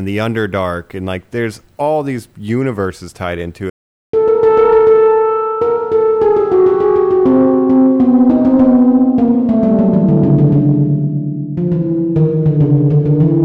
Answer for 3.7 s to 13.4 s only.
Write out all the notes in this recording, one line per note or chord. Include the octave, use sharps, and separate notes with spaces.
A4
A#4
A4
A#4
A4
A4
A#4
A4
G#4
G4
F#4
G4
G#4
G4
F#4
C4
C4
B3
D#4
C4
B3
A#3
A3
G3
F#3
E3
D3
C#3
D3
C#3
F3
E3
D#3
D3
C#3
D3
D#3
E3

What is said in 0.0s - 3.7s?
the underdark, and like there's all these universes tied into